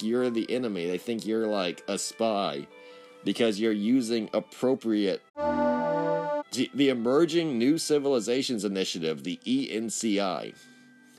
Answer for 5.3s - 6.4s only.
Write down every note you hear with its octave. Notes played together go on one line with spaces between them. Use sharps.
E2 D4
E3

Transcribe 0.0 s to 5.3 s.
you're the enemy. They think you're like a spy because you're using appropriate